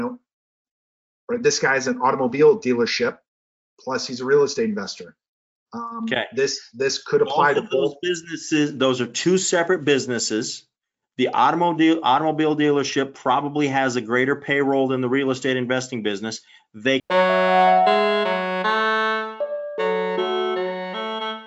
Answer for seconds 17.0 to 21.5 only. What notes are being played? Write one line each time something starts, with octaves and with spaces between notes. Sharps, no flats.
F#3 C#5
E5
F#5
E5
G#3 E5
F#3
A3
D5
F#3 A4
A3 F#4
F#3
A3
A3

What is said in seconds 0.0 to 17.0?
know, or this guy's an automobile dealership, plus he's a real estate investor. Um, Okay. This this could apply Both to those both. businesses, those are two separate businesses. The automobile automobile dealership probably has a greater payroll than the real estate investing business. They